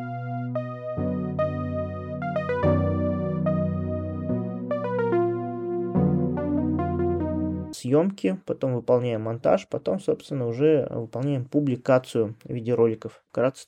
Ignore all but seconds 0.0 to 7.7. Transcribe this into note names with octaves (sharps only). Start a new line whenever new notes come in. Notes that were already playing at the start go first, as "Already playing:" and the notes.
Already playing: B2 B3 F5
D#5
F#2 D3 F#3 B3
D#5
F5
D#5
B4
F#2 D#3 F#3 B3 D5
D#5
A#2 F#3 B3
D5
B4
A#4
F4
F2 D3 F#3 B3
D4
D#4
F4
F4
D#4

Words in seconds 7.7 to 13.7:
съемке, потом выполняем монтаж, потом, собственно, уже выполняем публикацию видеороликов. Вкратце